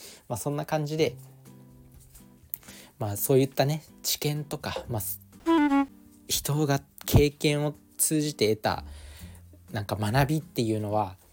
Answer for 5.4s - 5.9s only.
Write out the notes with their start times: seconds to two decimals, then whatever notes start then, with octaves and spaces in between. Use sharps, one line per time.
5.46 E4
5.58 D4
5.69 C#4